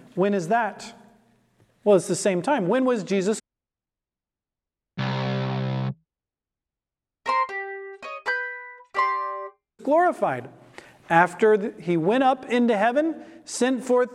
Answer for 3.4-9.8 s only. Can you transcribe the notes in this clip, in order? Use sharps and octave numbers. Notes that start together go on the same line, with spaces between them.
C2
A#4 C5 C6
G4
C#5 D#5
B4 B5 G6
G4 D5 C6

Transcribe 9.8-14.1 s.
glorified? After he went up into heaven, sent forth